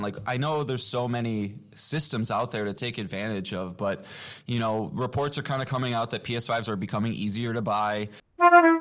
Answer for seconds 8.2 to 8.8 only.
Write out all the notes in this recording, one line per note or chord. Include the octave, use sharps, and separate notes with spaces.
F4
F4
E4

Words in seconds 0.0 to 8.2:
Like I know there's so many systems out there to take advantage of, but you know reports are kind of coming out that PS5s are becoming easier to buy,